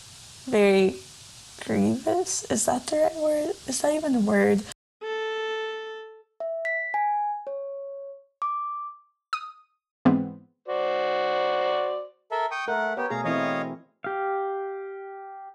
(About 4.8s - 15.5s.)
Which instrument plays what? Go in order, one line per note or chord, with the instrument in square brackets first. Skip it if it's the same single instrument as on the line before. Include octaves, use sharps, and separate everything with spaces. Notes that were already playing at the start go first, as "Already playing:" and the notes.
[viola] A4
[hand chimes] E5
B6
G#5
C#5
D6
[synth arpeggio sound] D#6
G#2 E3 B3 C4
[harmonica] F#4 C5 D5
[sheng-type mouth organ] A4 A#4 E5
G5 C#6 D#6
[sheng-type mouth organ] A3 F#5 [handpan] A#4
[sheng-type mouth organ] B3 G4 [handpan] C#5
[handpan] B2 A3 G#4 [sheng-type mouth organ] F5 A#5
[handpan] E3 C4 E4 [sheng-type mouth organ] C#5 D#5 F5
[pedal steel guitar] G4 F5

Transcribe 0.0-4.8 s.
very grievous. Is that the right word? Is that even a word?